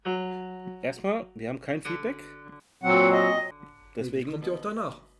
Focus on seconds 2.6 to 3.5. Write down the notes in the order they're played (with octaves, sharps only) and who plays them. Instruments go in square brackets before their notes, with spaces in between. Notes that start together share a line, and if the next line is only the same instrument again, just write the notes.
[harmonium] A#2 F#3 C4 F#5
D#5